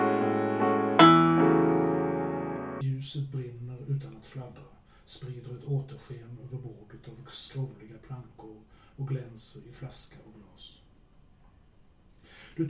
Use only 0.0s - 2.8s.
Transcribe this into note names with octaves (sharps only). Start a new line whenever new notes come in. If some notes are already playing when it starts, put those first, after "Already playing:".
Already playing: A2 G#3 C#4 F#4 A4
A2
G#3 C#4 F#4 A4
E2 E3
C#3 F#3 A3 C#4